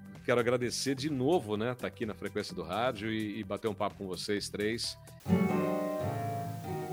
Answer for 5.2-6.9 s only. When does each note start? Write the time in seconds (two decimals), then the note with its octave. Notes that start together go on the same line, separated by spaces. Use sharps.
5.25 C#3 E3 F#3 G3 A3
5.48 G3 D4 F#4 C5 D#5
5.99 A2 C#3 E3
6.64 D#3 F#4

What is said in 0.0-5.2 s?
quero agradecer de novo, né? Estar aqui na frequência do rádio e, e bater um papo com vocês três